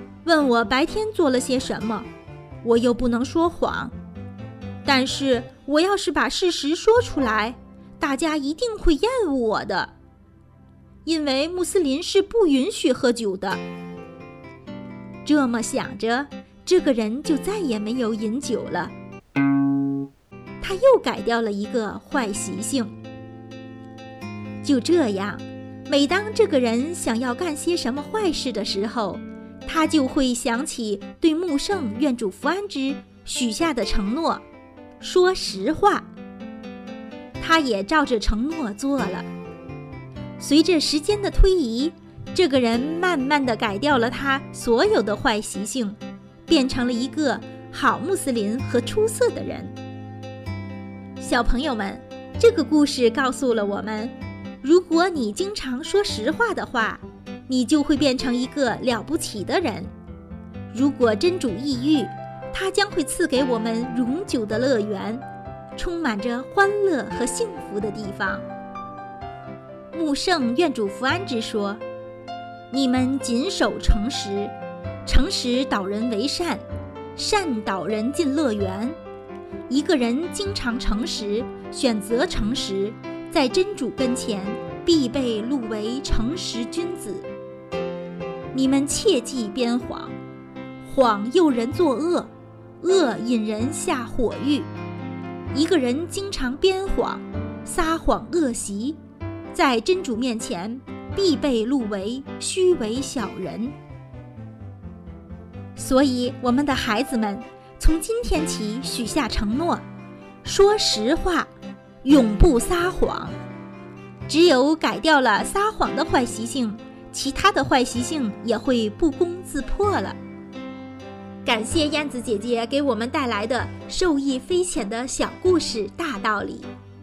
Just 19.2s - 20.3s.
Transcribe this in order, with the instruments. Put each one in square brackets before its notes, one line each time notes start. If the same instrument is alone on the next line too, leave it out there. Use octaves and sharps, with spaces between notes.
[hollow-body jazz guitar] C#3